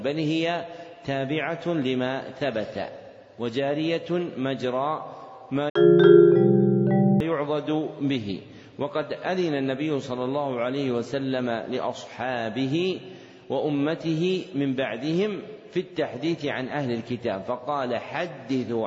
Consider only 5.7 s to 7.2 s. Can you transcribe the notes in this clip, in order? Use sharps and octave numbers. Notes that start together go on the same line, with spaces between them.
D3 F3 F4 G#4
G4
F4 G#4
C3 G3
D3 G3